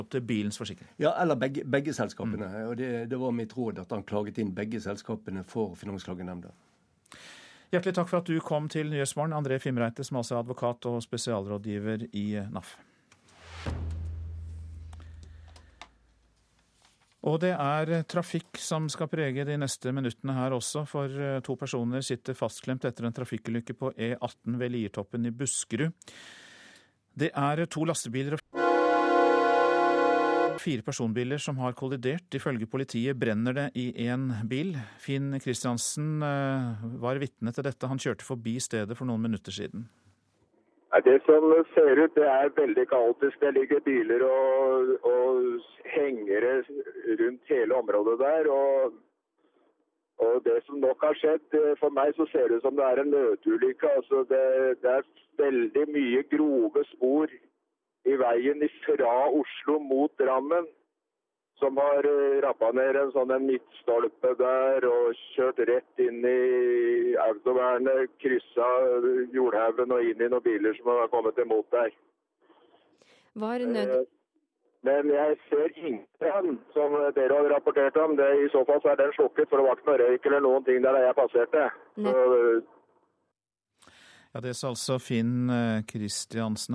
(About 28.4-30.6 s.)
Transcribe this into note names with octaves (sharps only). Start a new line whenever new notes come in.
D#3 C#4 F4 B4